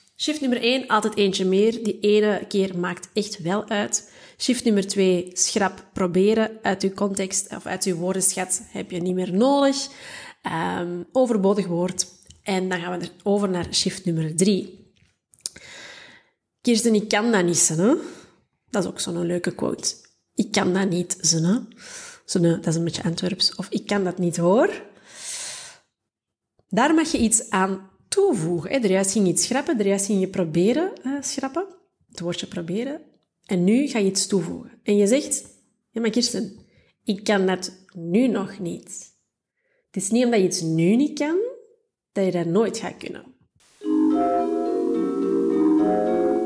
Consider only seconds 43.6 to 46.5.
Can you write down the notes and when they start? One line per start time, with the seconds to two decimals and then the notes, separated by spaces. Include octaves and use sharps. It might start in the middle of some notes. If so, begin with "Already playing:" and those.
43.81 C4 D#4 G#4
44.10 E4 G4 C5 F5
44.38 B3 E4 G#4
44.66 C#4 F#4 A#4
44.94 F#3 A#3 C#4 E4 G4
45.22 C#4 E4 G4 A#4
45.50 F#3 A#3 D#4 G4
45.78 E4 G#4 C5 D#5 F#5
46.06 A#3 C#4 F4 G#4 C5